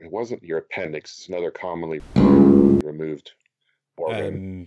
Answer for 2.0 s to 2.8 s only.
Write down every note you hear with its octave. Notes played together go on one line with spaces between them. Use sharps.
F#1 C#2 G2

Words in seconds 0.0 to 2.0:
it wasn't your appendix; it's another commonly